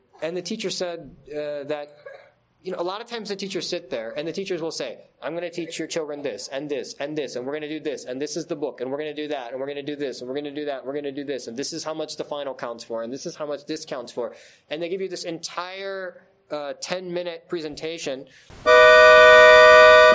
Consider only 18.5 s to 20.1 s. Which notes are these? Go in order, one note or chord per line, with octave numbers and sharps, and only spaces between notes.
B4 D#5 D6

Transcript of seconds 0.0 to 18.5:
and the teacher said uh, that you know, a lot of times the teachers sit there and the teachers will say, I'm going to teach your children this and this and this, and we're going to do this, and this is the book, and we're going to do that, and we're going to do this, and we're going to do that, and we're going to do this, and this is how much the final counts for, and this is how much this counts for. And they give you this entire uh, 10 minute presentation